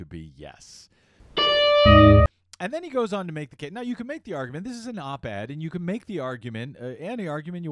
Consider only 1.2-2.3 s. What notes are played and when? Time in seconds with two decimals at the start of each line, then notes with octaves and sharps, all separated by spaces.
1.38 D5
1.85 D#2 G#2 D#5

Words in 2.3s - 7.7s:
And then he goes on to make the case. Now, you can make the argument. This is an op ed, and you can make the argument, uh, any argument you